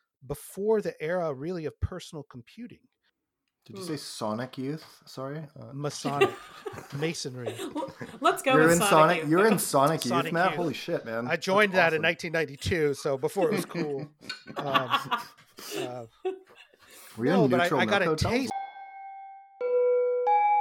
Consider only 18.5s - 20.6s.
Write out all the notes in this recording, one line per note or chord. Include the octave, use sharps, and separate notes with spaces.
G5
B4
G#5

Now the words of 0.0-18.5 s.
before the era really of personal computing. Did you say Sonic Youth? Sorry, uh, Masonic Masonry. Let's go. You're in Sonic. Sonic You're in Sonic, Sonic Youth, Matt. Youth. Holy shit, man! I joined That's that awesome. in 1992, so before it was cool. um, uh, Were you no, in neutral I, I got a taste.